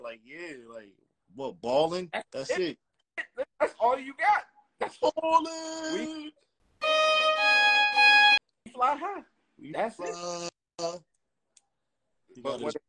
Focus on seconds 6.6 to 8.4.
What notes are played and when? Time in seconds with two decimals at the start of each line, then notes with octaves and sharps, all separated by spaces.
6.84 D#5
7.39 G#5
7.95 G#5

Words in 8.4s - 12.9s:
We fly high. We that's fly. it. But when,